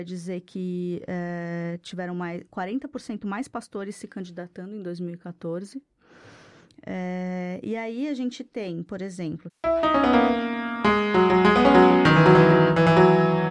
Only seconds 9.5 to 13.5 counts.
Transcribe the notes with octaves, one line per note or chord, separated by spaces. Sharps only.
E4
D#4
C#4
B3
A#3
G#3
F#3
F#3
G#3
B3
C#4
F#3
F#3
D#3
E3
F#3
E3
F#3
E3
E3
F#3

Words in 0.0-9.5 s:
dizer que é, tiveram mais 40% mais pastores se candidatando em 2014. É, e aí a gente tem, por exemplo,